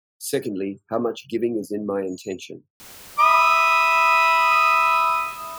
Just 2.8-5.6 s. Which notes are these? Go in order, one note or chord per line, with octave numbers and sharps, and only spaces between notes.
E5 B5 D#6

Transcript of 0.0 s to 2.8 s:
Secondly, how much giving is in my intention?